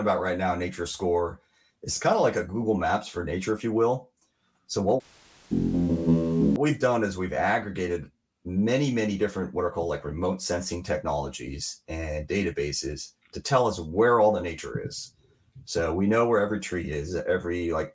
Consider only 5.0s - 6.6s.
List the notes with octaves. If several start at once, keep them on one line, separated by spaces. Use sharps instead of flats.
F1
F2
E2
E2
C#2